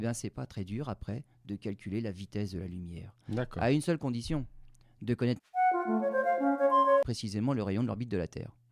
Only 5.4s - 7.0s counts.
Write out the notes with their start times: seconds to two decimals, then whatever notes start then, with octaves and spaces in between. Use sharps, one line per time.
5.55 F#5
5.73 F4
5.87 A3
6.01 C#5
6.12 C5
6.25 F5
6.39 C#4
6.59 C#5
6.70 C6
6.86 C#5